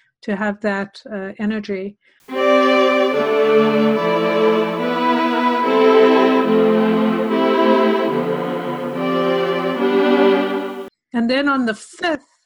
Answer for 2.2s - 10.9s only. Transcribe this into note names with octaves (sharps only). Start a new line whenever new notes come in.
C4 G4 D5
D3 A3 D4 A4 D5
F3 A3 E4 A4 D5
B3 E4 B4
G3 C4 E4 A4
F3 A3 C4
A3 C4 E4 G4 C5
D3 F3 B3
F3 C4 G4 D5
G3 B3 D4 G4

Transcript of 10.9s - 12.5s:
And then on the 5th,